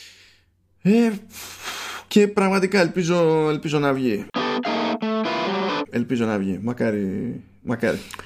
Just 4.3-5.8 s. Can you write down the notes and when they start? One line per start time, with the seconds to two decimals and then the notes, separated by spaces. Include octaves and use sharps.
4.36 B3 C#4 F4 G4 A4
4.65 A3 A#3 D#4 G#4 F5
5.02 A3
5.25 A#3 E4 F4 B4
5.46 F#3 G3
5.68 D4 A4 B4 C5